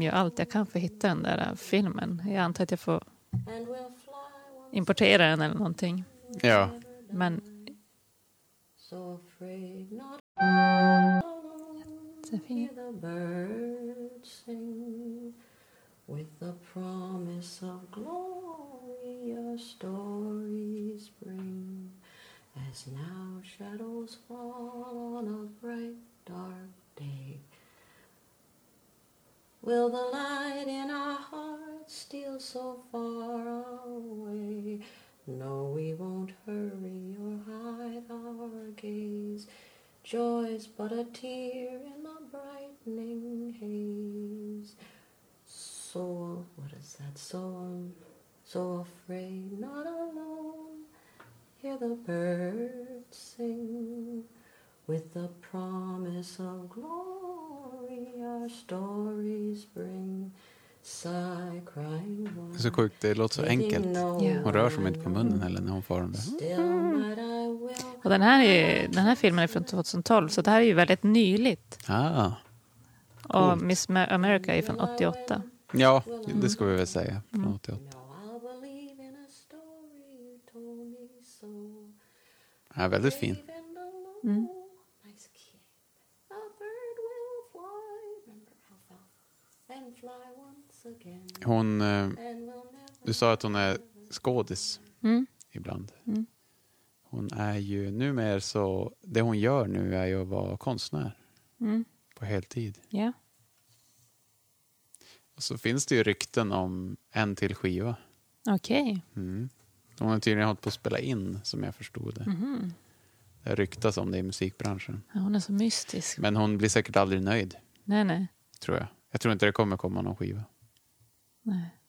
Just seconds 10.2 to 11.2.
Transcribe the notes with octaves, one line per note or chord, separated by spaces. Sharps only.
F#3 G5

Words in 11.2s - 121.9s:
alone. Jättefin. Hear the birds sing with the promise of glory. Your stories bring as now shadows fall on a bright, dark day. Will the light No, we won't hurry or hide our gaze. Joy's but a tear in the brightening haze. So, what is that? So, so afraid, not alone. Hear the birds sing with the promise of glory. Our stories bring. Det är så sjukt, det låter så enkelt. Hon rör sig inte på munnen heller när hon får den där. Still might I will och den, här är, den här filmen är från 2012 så det här är ju väldigt nyligt. Ah. Och Miss America är från 88. Ja, det ska vi väl säga. Från 88. No, I'll believe in a story you told me so. Ja, väldigt fin. Brave and alone, nice kid. A bird will fly. Remember how and fly once again. Hon, eh, du sa att hon är skådis Mm. ibland. Hon är ju numera så, det hon gör nu är ju att vara konstnär Mm. på heltid. Ja. Och så finns det ju rykten om en till skiva. Okej. Mm. Hon har tydligen hållit på att spela in, som jag förstod det. Det ryktas om det i musikbranschen. Ja, hon är så mystisk. Men hon blir säkert aldrig nöjd, Nej, nej. tror jag. Jag tror inte det kommer komma någon skiva. Nej,